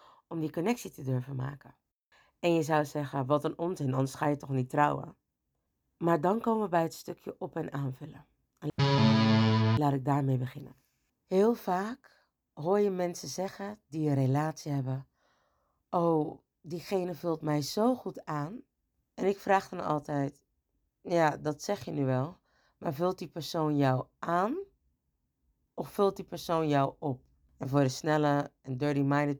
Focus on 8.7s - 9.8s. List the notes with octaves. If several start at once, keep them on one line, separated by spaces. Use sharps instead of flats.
C#3
A2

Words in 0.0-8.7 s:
om die connectie te durven maken. En je zou zeggen, wat een onzin, anders ga je toch niet trouwen. Maar dan komen we bij het stukje op en aanvullen. En